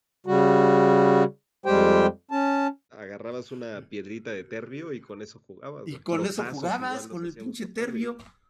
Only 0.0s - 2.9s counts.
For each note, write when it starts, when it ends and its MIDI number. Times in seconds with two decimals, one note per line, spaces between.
0.26 1.23 49
0.26 1.23 55
0.26 1.23 66
1.66 2.06 41
1.66 2.06 55
1.66 2.06 56
1.66 2.06 67
1.66 2.06 72
1.66 2.06 79
2.31 2.67 61
2.31 2.67 81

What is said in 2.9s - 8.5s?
agarrabas una piedrita de terbio y con eso jugabas. Y con eso jugabas, con el pinche terbio.